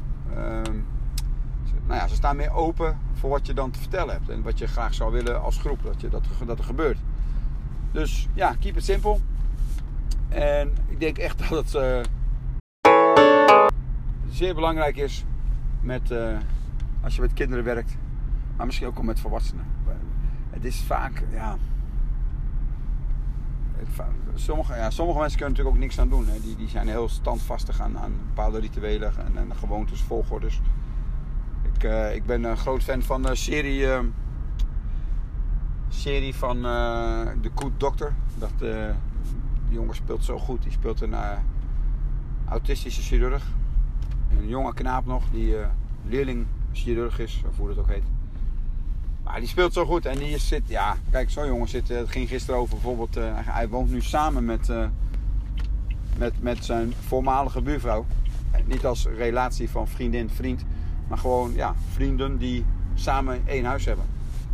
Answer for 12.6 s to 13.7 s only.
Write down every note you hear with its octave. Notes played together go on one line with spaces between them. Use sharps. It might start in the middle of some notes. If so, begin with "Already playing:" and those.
E3 A4 C#5
D4 A4 C#5
G#3 G#4 B4